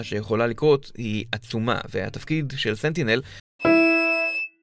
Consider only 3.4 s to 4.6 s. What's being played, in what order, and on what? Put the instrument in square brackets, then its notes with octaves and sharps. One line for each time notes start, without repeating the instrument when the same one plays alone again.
[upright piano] E4 [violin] E7